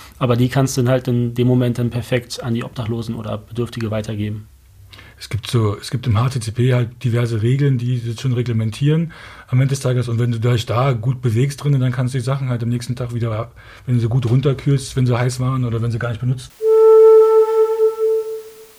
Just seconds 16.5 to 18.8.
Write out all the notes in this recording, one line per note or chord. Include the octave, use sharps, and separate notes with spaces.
A4